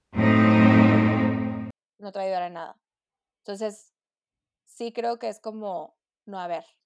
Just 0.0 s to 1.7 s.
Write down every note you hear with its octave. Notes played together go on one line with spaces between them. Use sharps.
F#2 A2 C4 D#4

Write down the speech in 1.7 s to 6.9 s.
no te va a ayudar nada. Entonces, sí creo que es como, no, a ver,